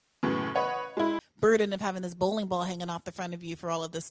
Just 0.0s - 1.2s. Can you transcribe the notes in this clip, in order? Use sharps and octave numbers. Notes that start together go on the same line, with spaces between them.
F#2 A2 C#3 E3
B4 C#5 D#5 F#5 B5
G#3 E4